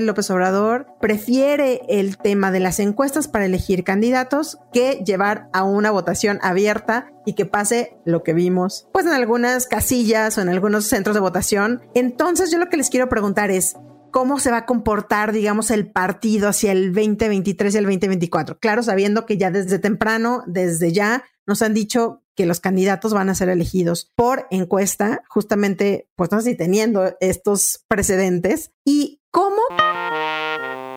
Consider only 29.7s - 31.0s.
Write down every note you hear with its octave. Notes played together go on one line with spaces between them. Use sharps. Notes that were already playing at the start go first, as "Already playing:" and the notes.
Already playing: F3
D#5
A#4
D#3
C3